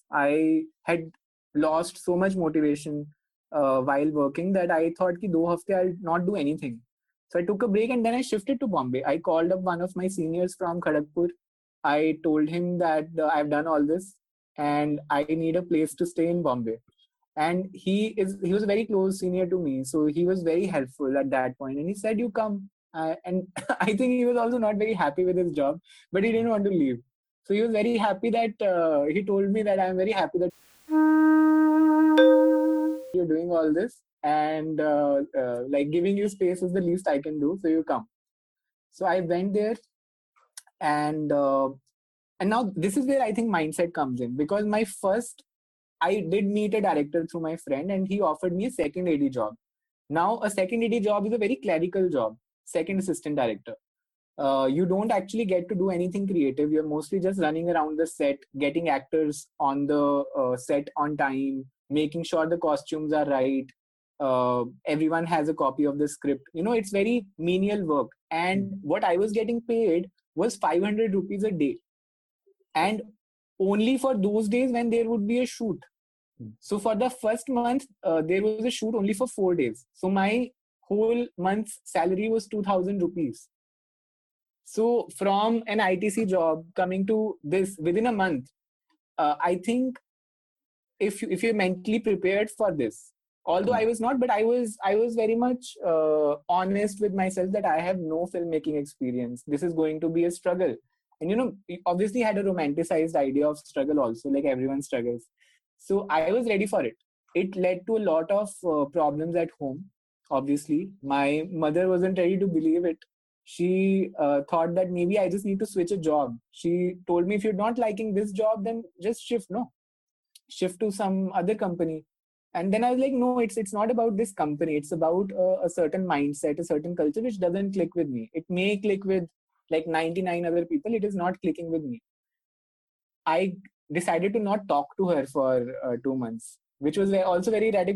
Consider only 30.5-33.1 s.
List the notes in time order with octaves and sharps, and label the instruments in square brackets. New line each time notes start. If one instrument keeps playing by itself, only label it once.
[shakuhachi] D#4
[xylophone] C5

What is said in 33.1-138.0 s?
you're doing all this and uh, uh, like giving you space is the least i can do so you come so i went there and uh, and now this is where i think mindset comes in because my first i did meet a director through my friend and he offered me a second ad job now a second ad job is a very clerical job second assistant director uh, you don't actually get to do anything creative. You're mostly just running around the set, getting actors on the uh, set on time, making sure the costumes are right. Uh, everyone has a copy of the script. You know, it's very menial work. And hmm. what I was getting paid was 500 rupees a day. And only for those days when there would be a shoot. So for the first month, uh, there was a shoot only for four days. So my whole month's salary was 2000 rupees. So from an ITC job coming to this within a month, uh, I think if you, if you're mentally prepared for this, although I was not, but I was I was very much uh, honest with myself that I have no filmmaking experience. This is going to be a struggle, and you know, obviously had a romanticized idea of struggle also, like everyone struggles so I was ready for it. It led to a lot of uh, problems at home. Obviously, my mother wasn't ready to believe it. She uh, thought that maybe I just need to switch a job. She told me, if you're not liking this job, then just shift. No, shift to some other company. And then I was like, no, it's it's not about this company. It's about uh, a certain mindset, a certain culture which doesn't click with me. It may click with like 99 other people. It is not clicking with me. I decided to not talk to her for uh, two months which was also very erratic